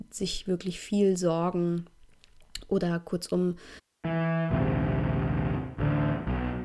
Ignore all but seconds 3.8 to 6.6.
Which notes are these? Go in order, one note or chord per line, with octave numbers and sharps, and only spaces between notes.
E3
A#1 D#2 G#2 C3
A1 D2 D3
B1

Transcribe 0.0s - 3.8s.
sich wirklich viel Sorgen oder kurzum,